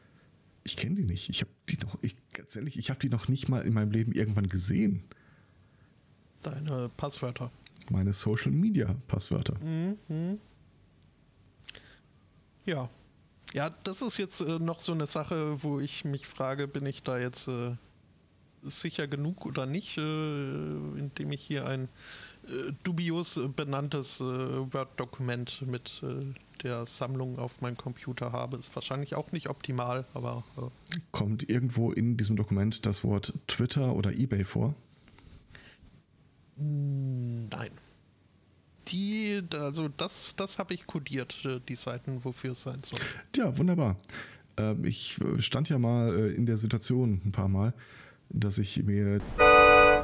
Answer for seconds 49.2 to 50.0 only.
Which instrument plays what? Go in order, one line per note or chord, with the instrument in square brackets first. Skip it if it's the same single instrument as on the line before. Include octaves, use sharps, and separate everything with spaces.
[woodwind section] D3 B4 F#5 D#6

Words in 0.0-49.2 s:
Ich kenne die nicht. Ich habe die noch, ich, ganz ehrlich, ich habe die noch nicht mal in meinem Leben irgendwann gesehen. Deine Passwörter. Meine Social Media Passwörter. Mhm. Ja. Ja, das ist jetzt äh, noch so eine Sache, wo ich mich frage, bin ich da jetzt äh, sicher genug oder nicht, äh, indem ich hier ein äh, dubios benanntes äh, Word-Dokument mit äh, der Sammlung auf meinem Computer habe. Ist wahrscheinlich auch nicht optimal, aber. Kommt irgendwo in diesem Dokument das Wort Twitter oder eBay vor? Nein die, also das, das habe ich kodiert, äh, die Seiten, wofür es sein soll. Ja, wunderbar. Ähm, ich äh, stand ja mal äh, in der Situation ein paar Mal, dass ich mir